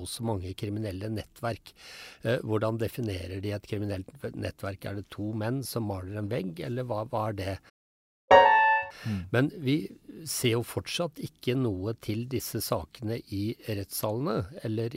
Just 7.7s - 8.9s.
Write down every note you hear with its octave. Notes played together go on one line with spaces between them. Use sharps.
C5 C#5 F#5 A#5
A5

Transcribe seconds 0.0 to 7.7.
og så mange kriminelle nettverk. Eh, hvordan definerer de et kriminelt nettverk? Er det to menn som maler en vegg, eller hva, hva er det?